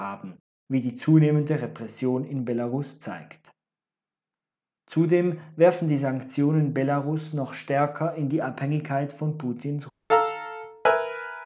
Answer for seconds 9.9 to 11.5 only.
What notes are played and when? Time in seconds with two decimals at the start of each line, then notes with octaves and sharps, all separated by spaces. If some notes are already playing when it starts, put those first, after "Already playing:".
10.10 A4 F5 A#5 E6
10.85 A#4 B4 E5 G#5